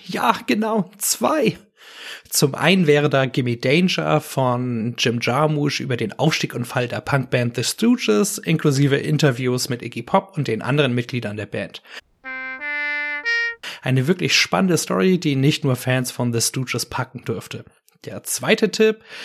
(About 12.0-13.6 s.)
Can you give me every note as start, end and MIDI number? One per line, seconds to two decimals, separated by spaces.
12.25 12.55 60
12.60 13.18 62
13.25 13.50 70